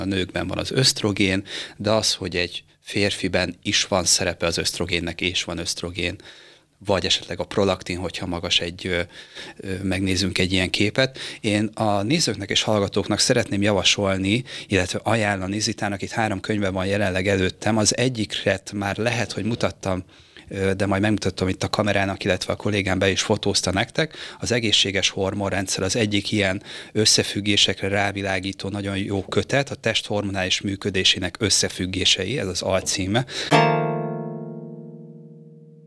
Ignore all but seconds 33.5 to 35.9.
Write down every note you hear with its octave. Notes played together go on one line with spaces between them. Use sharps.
D#3 F3 A3 A#3 A5 A#5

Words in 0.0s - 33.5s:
a nőkben van az ösztrogén, de az, hogy egy férfiben is van szerepe az ösztrogénnek, és van ösztrogén, vagy esetleg a prolaktin, hogyha magas egy, ö, ö, megnézünk egy ilyen képet. Én a nézőknek és hallgatóknak szeretném javasolni, illetve ajánlani Zitának, itt három könyve van jelenleg előttem, az egyikret már lehet, hogy mutattam de majd megmutatom itt a kamerának, illetve a kollégám be is fotózta nektek. Az egészséges hormonrendszer az egyik ilyen összefüggésekre rávilágító nagyon jó kötet, a test hormonális működésének összefüggései, ez az alcíme.